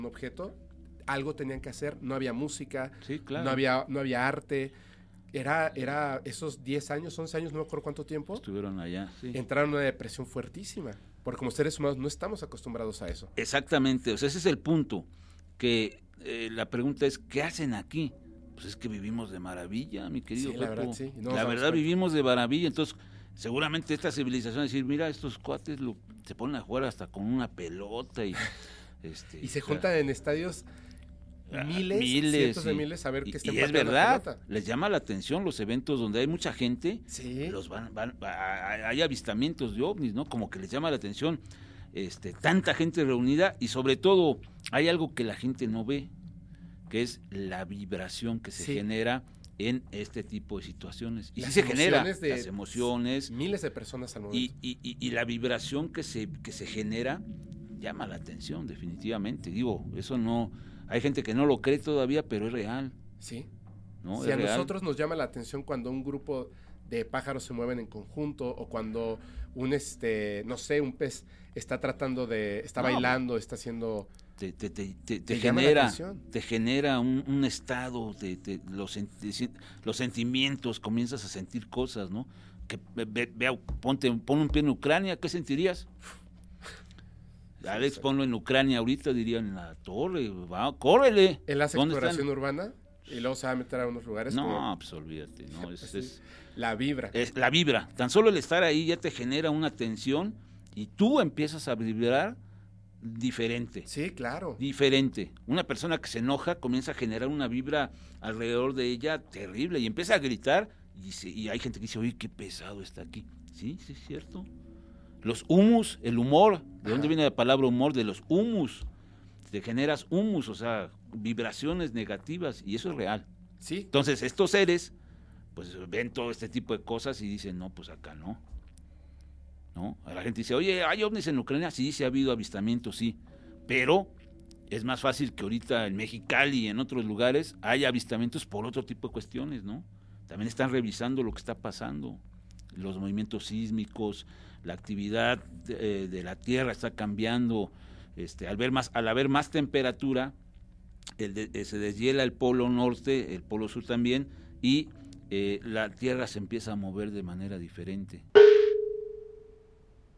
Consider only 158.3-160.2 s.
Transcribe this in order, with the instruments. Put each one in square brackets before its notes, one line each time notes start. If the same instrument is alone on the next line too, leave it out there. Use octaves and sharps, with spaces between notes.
[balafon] G#4 A4